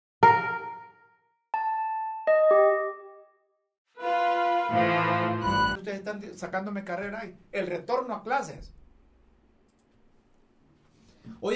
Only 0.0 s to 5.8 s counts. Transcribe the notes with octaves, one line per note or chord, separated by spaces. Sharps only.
A#4
A5
D#5
G4
F4 B4 F5
A2 E3 F3
A1 G2 B5 F#6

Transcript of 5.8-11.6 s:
ustedes están sacándome carrera ahí. El retorno a clases. Hoy